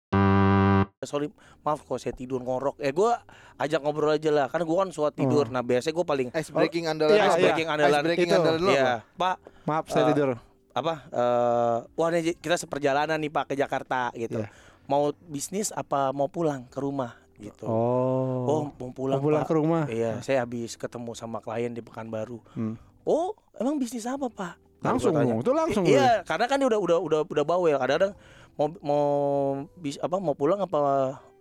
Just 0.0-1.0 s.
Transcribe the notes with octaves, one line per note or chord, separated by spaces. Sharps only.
G2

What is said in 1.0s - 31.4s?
Sorry, maaf kalau saya tidur ngorok. Eh gua ajak ngobrol aja lah. Karena gua kan suat tidur. Nah biasanya gua paling Ice breaking andalan. Iya, ice iya. breaking andalan Ice breaking itu. andalan Iya, apa? Pak. Maaf saya Eh, tidur. Apa? eh wah nih kita seperjalanan nih Pak ke Jakarta gitu. Iya. Mau bisnis apa mau pulang ke rumah gitu. Oh. Oh, mau pulang, Mau pulang Pak. ke rumah. Iya, saya habis ketemu sama klien di Pekanbaru. Hmm. Oh, emang bisnis apa, Pak? Langsung tuh langsung I- Iya, karena kan dia udah udah udah udah bawel. Kadang-kadang mau mau bis apa mau pulang apa